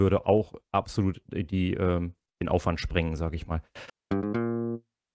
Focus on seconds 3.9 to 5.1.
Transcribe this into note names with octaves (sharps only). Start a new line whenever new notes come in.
G2
G#2
A#2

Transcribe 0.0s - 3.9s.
würde auch absolut die, ähm, den Aufwand sprengen, sage ich mal.